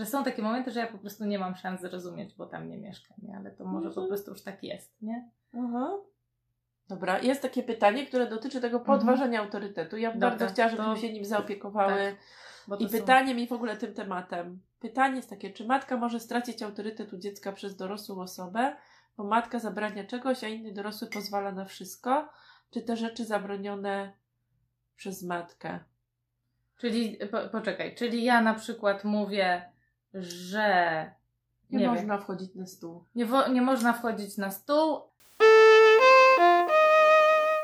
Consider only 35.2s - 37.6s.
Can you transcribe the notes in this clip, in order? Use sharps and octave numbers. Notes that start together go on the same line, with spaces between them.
A4
C5
F4
D#5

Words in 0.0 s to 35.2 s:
że są takie momenty, że ja po prostu nie mam szans zrozumieć, bo tam nie mieszkam, nie? Ale to może po Mhm. prostu już tak jest, nie? Aha. Dobra, jest takie pytanie, które dotyczy tego podważania autorytetu. Ja bym Mhm. Dobra, bardzo chciała, żebyśmy to- się nim zaopiekowały. tak, I są- pytanie mi w ogóle tym tematem. Pytanie jest takie, czy matka może stracić autorytet u dziecka przez dorosłą osobę, bo matka zabrania czegoś, a inny dorosły pozwala na wszystko? Czy te rzeczy zabronione przez matkę? Czyli, po, poczekaj, czyli ja na przykład mówię, że Nie, Nie można wchodzić na stół. nie, nie można wchodzić na stół,